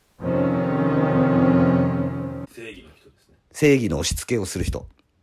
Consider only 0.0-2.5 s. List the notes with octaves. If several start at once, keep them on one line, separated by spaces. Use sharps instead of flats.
F2 C3 D#3 F3 C4 C#4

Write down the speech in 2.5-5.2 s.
正義の人ですね。正義の押し付けをする人